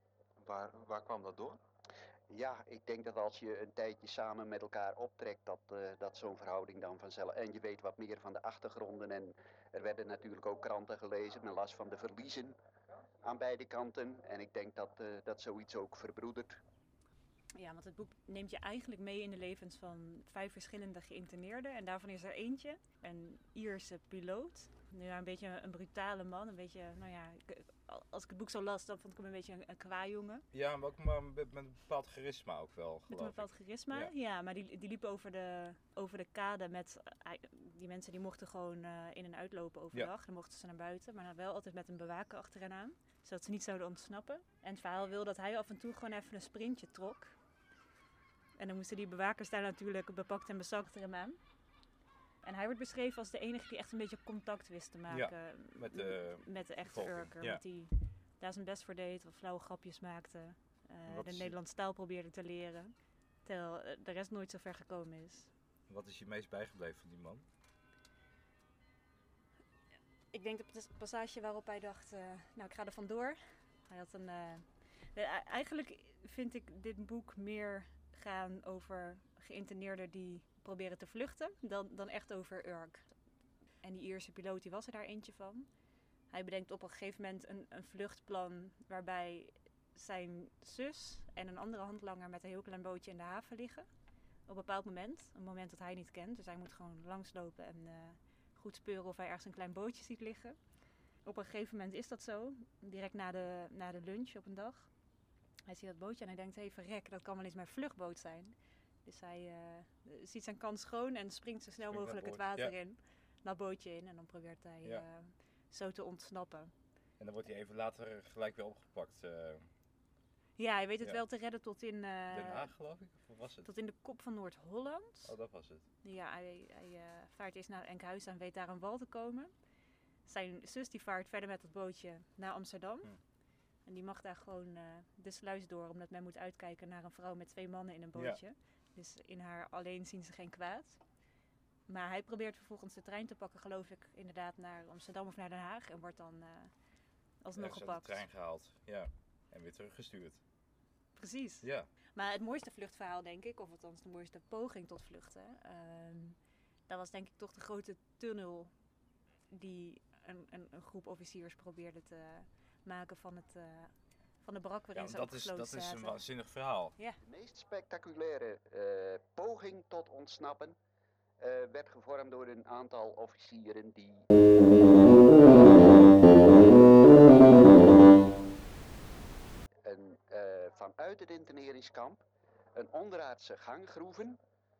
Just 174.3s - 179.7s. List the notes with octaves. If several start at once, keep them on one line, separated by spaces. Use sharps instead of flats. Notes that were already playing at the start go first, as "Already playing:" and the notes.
Already playing: G#2
G2
G#2
G2
G2
B2
B2
D#3
D3
C3
B2
G2
F2
G2
G2
F2
F2
G2
G#2
B2
D3
D3
C3
C3
B2
G2
F2
G2
G2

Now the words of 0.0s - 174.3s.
Waar, waar kwam dat door? Ja, ik denk dat als je een tijdje samen met elkaar optrekt, dat, eh, dat zo'n verhouding dan vanzelf. En je weet wat meer van de achtergronden. En er werden natuurlijk ook kranten gelezen. Men las van de verliezen aan beide kanten. En ik denk dat, eh, dat zoiets ook verbroedert. Ja, want het boek neemt je eigenlijk mee in de levens van vijf verschillende geïnterneerden. En daarvan is er eentje, een Ierse piloot. Nu een beetje een brutale man. Een beetje, nou ja, als ik het boek zo las, dan vond ik hem een beetje een, een kwajongen. Ja, maar ook maar met, met een bepaald charisma ook wel, Met een bepaald ik. charisma. Ja. Ja, maar die, die liep over de, over de kade met... eh, die mensen die mochten gewoon eh, in en uitlopen overdag. Dan mochten ze naar buiten. Maar dan wel altijd met een bewaker achter hen aan. Zodat ze niet zouden ontsnappen. En het verhaal wil dat hij af en toe gewoon even een sprintje trok. En dan moesten die bewakers daar natuurlijk bepakt en bezakt hem aan. En hij wordt beschreven als de enige die echt een beetje contact wist te maken met de met de echte Urker. ja. Want die daar zijn best voor deed, wat flauwe grapjes maakte. eh, de Nederlandse taal probeerde te leren. Terwijl eh, de rest nooit zo ver gekomen is. Wat is je meest bijgebleven van die man? Ik denk dat het passage waarop hij dacht, eh, nou ik ga er vandoor. Hij had een... eh, de- eigenlijk vind ik dit boek meer gaan over geïnterneerden die proberen te vluchten, dan, dan echt over Urk. En die Ierse piloot die was er daar eentje van. Hij bedenkt op een gegeven moment een, een vluchtplan waarbij zijn zus en een andere handlanger met een heel klein bootje in de haven liggen. Op een bepaald moment, een moment dat hij niet kent. Dus hij moet gewoon langslopen en eh, goed speuren of hij ergens een klein bootje ziet liggen. Op een gegeven moment is dat zo, direct na de, na de lunch op een dag. Hij ziet dat bootje en hij denkt, hé hey, verrek, dat kan wel eens mijn vluchtboot zijn. Dus hij eh, ziet zijn kans schoon en springt zo snel Springt mogelijk het naar water in. Dat bootje in en dan probeert hij Ja. eh, zo te ontsnappen. En dan wordt hij even later gelijk weer opgepakt. eh Ja, hij weet het Ja. wel te redden tot in, Den Haag, geloof ik? Of was het? tot in de kop van Noord-Holland. Oh, dat was het. Ja, hij, hij vaart eerst naar Enkhuizen en weet daar aan wal te komen. Zijn zus die vaart verder met het bootje naar Amsterdam. Hm. En die mag daar gewoon de sluis door, omdat men moet uitkijken naar een vrouw met twee mannen in een bootje. Dus in haar alleen zien ze geen kwaad. Maar hij probeert vervolgens de trein te pakken, geloof ik, inderdaad naar Amsterdam of naar Den Haag. En wordt dan eh alsnog gepakt. de trein gehaald. Ja. En weer teruggestuurd. Precies. Ja. Maar het mooiste vluchtverhaal, denk ik, of althans de mooiste poging tot vluchten, ehm, dat was denk ik toch de grote tunnel die een, een, een groep officiers probeerde te maken van, het, eh, van de brak waarin ja ze dat is, dat is een waanzinnig verhaal. De meest spectaculaire eh, poging tot ontsnappen eh, werd gevormd door een aantal officieren die